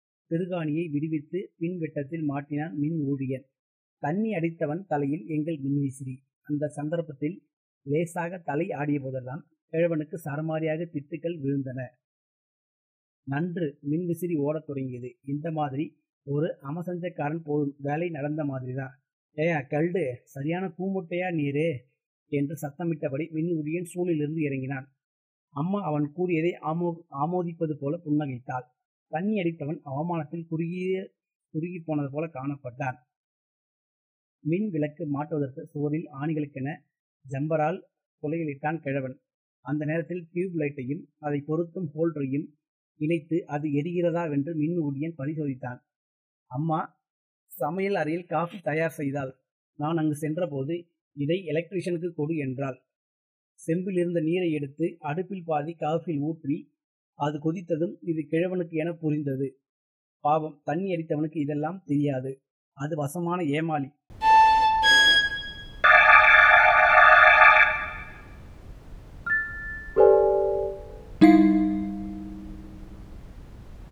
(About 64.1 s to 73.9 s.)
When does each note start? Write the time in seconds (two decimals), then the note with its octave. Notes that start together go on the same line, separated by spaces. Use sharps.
64.23 A5
64.84 G#6
65.84 D#5 F5 F#5 G#5 A5 D6
69.26 F6 A6
69.96 G4 A4 B4 C5 D5 G#5
71.21 G3 D#4 E4 F5 C7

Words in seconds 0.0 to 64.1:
திருகாணியை விடுவித்து பின் வெட்டத்தில் மாட்டினான் மின் ஊழியன். தண்ணி அடித்தவன் தலையில் எங்கள் மின்விசிறி. அந்த சந்தர்ப்பத்தில் லேசாக தலை ஆடிய போதெல்லாம் கிழவனுக்கு சரமாரியாக திட்டுக்கள் விழுந்தன. நன்று மின்விசிறி ஓடத் தொடங்கியது. இந்த மாதிரி ஒரு அமசஞ்சக்காரன் போதும். வேலை நடந்த மாதிரிதான். ஏயா கல்டு சரியான பூமுட்டையா நீரே என்று சத்தமிட்டபடி மின்முடியின் ஊழியன் சூழிலிருந்து இறங்கினான். அம்மா அவன் கூறியதை ஆமோ ஆமோதிப்பது போல புன்னகைத்தாள். தண்ணி அடித்தவன் அவமானத்தில் குறுகிய குறுகி போனது போல காணப்பட்டான். மின் விளக்கு மாட்டுவதற்கு சுவரில் ஆணிகளுக்கென ஜம்பரால் கொலையிலிட்டான் கிழவன். அந்த நேரத்தில் டியூப் லைட்டையும் அதை பொருத்தும் ஹோல்டரையும் இணைத்து அது எரிகிறதா என்று மின் ஊதியன் பரிசோதித்தான். அம்மா சமையல் அறையில் காஃபி தயார் செய்தாள். நான் அங்கு சென்றபோது இதை எலக்ட்ரிஷியனுக்கு கொடு என்றாள். செம்பில் இருந்த நீரை எடுத்து அடுப்பில் பாதி காஃபில் ஊற்றி அது கொதித்ததும் இது கிழவனுக்கு என புரிந்தது. பாவம் தண்ணி அடித்தவனுக்கு இதெல்லாம் தெரியாது. அது வசமான ஏமாளி.